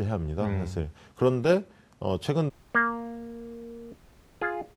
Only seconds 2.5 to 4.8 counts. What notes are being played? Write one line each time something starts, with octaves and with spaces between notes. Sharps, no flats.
A#3
F4 G#4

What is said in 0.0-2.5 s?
해야 합니다. 사실. 그런데 어, 최근